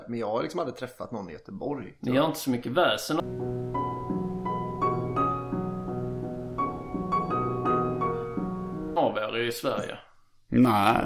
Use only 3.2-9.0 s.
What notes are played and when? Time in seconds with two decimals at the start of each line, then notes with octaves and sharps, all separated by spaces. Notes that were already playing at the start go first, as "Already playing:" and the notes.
Already playing: B2 F#3
3.39 B2
3.74 C#4 B5
4.10 F#3
4.45 B2 B5
4.81 B2 C#6
5.16 C#4 D#6
5.52 F#3
5.88 B2
6.23 B2
6.58 C#4 C#6
6.94 F#3
7.12 C#6
7.30 B2 D#6
7.65 B2 D#6
8.01 A#3 C#6
8.37 F#3
8.72 D#3